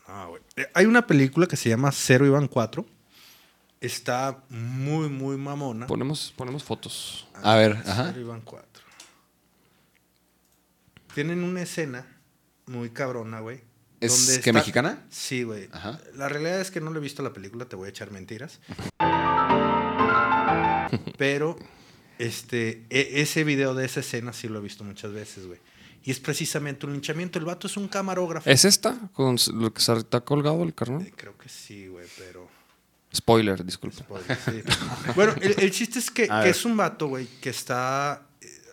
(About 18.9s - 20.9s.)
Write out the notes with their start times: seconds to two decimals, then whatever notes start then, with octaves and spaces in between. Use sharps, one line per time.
19.00 F2 C3 E3 A5
19.12 A#5
19.25 D6
19.37 E6
19.49 F2 D3 G3 A#3 A#5
19.99 C2 A#2 A3 C6
20.08 F6
20.14 E6
20.32 A5
20.47 E2 E3 A3 G5
20.64 A5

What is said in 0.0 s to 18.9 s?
Ah, güey. Eh, Hay una película que se llama Cero Iban 4. Está muy, muy mamona. Ponemos, ponemos fotos. A ver, ajá. Cero Iban 4. Tienen una escena muy cabrona, güey. ¿Es donde que está- mexicana? Sí, güey. Ajá. La realidad es que no le he visto la película, te voy a echar mentiras.